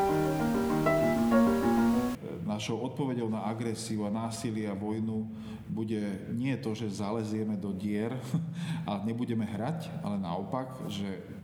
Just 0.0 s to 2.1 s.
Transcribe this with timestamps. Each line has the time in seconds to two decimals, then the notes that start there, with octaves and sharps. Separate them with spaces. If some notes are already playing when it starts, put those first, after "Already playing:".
Already playing: G3 G5
0.09 D#3
0.24 C#4
0.39 A#3
0.54 G3
0.70 D#3
0.86 G3 E5
1.01 A#2
1.16 A#2
1.31 A#3 C#5
1.46 G3
1.62 A#2
1.77 A#3
1.93 B2